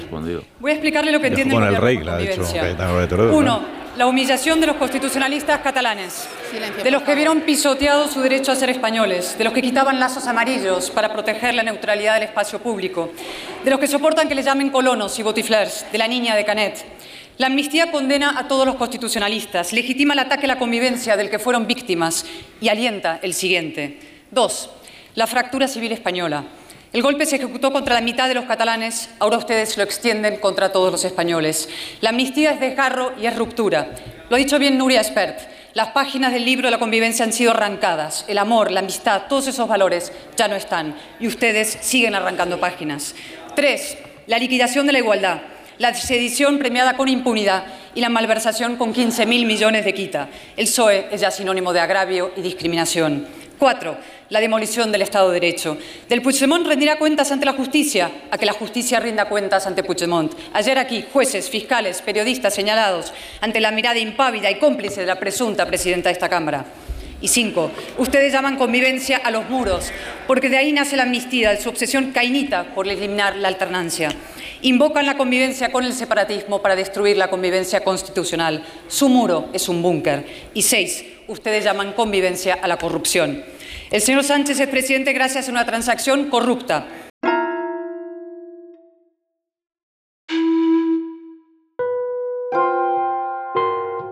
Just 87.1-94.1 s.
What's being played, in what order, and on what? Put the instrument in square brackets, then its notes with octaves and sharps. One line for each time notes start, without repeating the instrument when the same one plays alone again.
[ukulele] E4 F4 A#5
[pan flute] E4
[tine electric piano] B4
[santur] F4 C5 G5
[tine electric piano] F#4 A#4 C6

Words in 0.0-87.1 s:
respondido. Voy a explicarle lo que entiende Con el rey, la ha dicho. Uno, la humillación de los constitucionalistas catalanes, de los que vieron pisoteado su derecho a ser españoles, de los que quitaban lazos amarillos para proteger la neutralidad del espacio público, de los que soportan que le llamen colonos y botiflers, de la niña de Canet. La amnistía condena a todos los constitucionalistas, legitima el ataque a la convivencia del que fueron víctimas y alienta el siguiente. Dos, la fractura civil española. El golpe se ejecutó contra la mitad de los catalanes, ahora ustedes lo extienden contra todos los españoles. La amnistía es desgarro y es ruptura. Lo ha dicho bien Nuria Espert. Las páginas del libro de la convivencia han sido arrancadas. El amor, la amistad, todos esos valores ya no están. Y ustedes siguen arrancando páginas. Tres, la liquidación de la igualdad. La sedición premiada con impunidad y la malversación con 15.000 millones de quita. El PSOE es ya sinónimo de agravio y discriminación. Cuatro, la demolición del Estado de Derecho. Del Puigdemont rendirá cuentas ante la justicia, a que la justicia rinda cuentas ante Puigdemont. Ayer aquí, jueces, fiscales, periodistas señalados ante la mirada impávida y cómplice de la presunta presidenta de esta Cámara. Y cinco, ustedes llaman convivencia a los muros, porque de ahí nace la amnistía, de su obsesión cainita por eliminar la alternancia. Invocan la convivencia con el separatismo para destruir la convivencia constitucional. Su muro es un búnker. Y seis, ustedes llaman convivencia a la corrupción. El señor Sánchez es presidente gracias a una transacción corrupta.